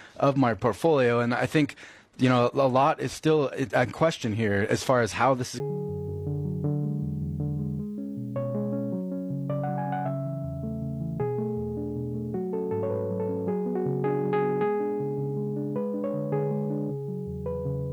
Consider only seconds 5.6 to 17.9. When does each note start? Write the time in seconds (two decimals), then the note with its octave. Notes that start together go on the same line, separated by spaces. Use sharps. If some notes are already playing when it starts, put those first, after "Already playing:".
Already playing: D3 G#4
5.70 F#3
5.89 F#2
6.08 F#2
6.27 D3
6.45 F#3
6.64 D3
6.83 G#3
7.02 E2
7.22 E2
7.40 D3
7.59 G#3
7.79 G#3
7.98 C#4
8.17 B2
8.36 B2 C#5
8.55 G#3
8.73 C#4
8.92 F#3
9.12 C#4
9.30 C#3
9.50 C#3 D5
9.64 F#5
9.69 F#3
9.78 G#5
9.87 C#4
9.92 F#5
10.05 C#3 E5
10.25 E3
10.44 E2
10.63 A3
10.81 C#3
11.00 E3
11.20 B2 G#4
11.39 A3
11.57 E2
11.77 D4
11.96 B2
12.14 A3
12.34 F#3 F#4
12.53 C#4 A4
12.71 G#2 A4
12.83 C#5
12.90 G#2 B4
13.10 F#3
13.20 A4
13.29 C#4
13.47 F#3 G#4
13.66 B3
13.75 F#4
13.86 C#3
14.04 D4 G#4
14.24 F#3
14.33 G#4
14.43 B3
14.61 G#3 G#4
14.80 D4
14.99 C#3
15.18 C#3
15.37 G#3
15.56 D4
15.76 G#3 B4
15.94 D4
16.04 C#5
16.13 D3
16.32 D3 G#4
16.51 G#3
16.70 D4
16.89 C#3
17.08 F#3
17.27 E2
17.46 E2 B4
17.65 C#3